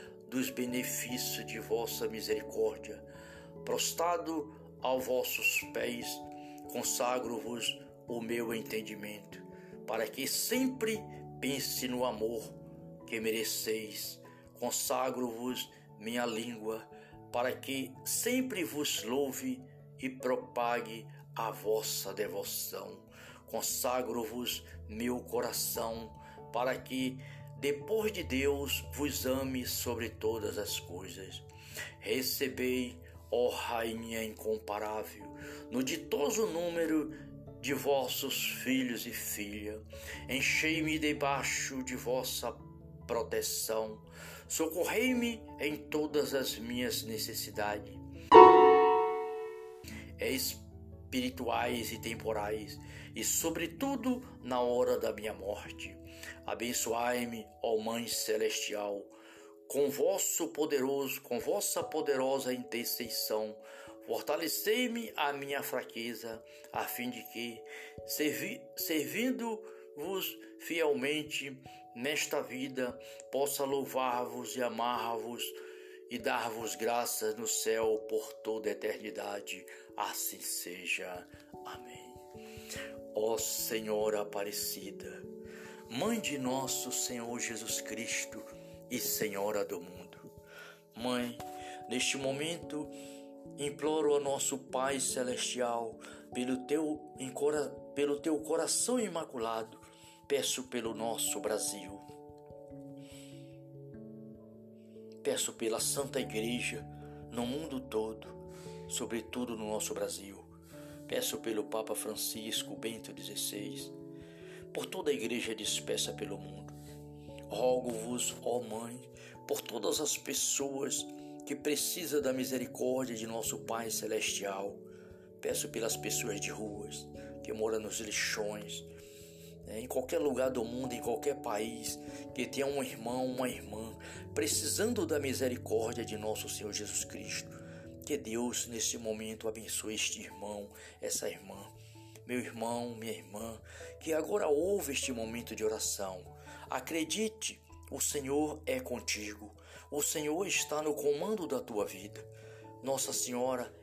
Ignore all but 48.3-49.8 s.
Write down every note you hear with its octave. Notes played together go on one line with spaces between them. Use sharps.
F#4 A4 A#5 B5